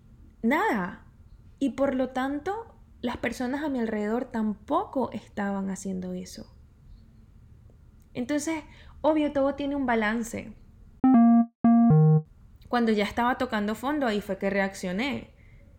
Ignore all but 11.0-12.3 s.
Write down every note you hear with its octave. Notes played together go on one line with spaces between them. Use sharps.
C4
A#3
A#3
D#3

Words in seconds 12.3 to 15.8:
Cuando ya estaba tocando fondo, ahí fue que reaccioné.